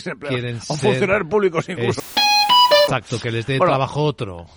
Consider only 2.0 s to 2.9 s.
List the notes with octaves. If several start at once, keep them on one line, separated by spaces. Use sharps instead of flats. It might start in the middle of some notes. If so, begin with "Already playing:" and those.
G#5
B5
D5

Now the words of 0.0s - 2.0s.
quieren ser... funcionarios públicos incluso.